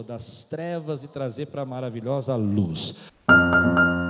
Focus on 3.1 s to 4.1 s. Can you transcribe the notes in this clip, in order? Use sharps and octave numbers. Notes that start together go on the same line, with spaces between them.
F2 F6
F6
F2
F6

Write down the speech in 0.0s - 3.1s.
das trevas e trazer para a maravilhosa luz.